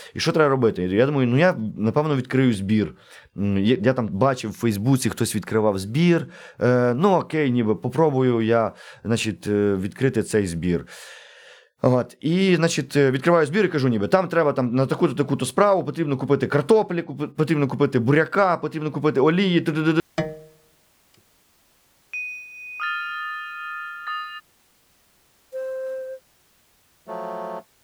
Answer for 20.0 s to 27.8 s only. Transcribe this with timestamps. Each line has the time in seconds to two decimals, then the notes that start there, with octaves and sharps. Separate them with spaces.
20.18 D#3
22.13 D#7
22.80 D#6 F6 A6
24.07 D#6 A6
25.53 C5
27.07 F3 F#3 A3